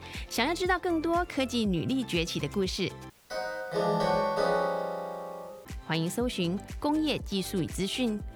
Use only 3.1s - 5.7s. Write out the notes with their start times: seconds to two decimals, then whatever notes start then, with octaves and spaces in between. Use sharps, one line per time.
3.30 D#4 C5 F#5 B5
3.72 E3 F3 G#3 D4
4.00 D4 F#4 B4 C#5 G5
4.37 F3 G3 C#4 D#4 G#4 B4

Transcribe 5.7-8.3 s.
欢迎搜寻《工业技术与资讯》，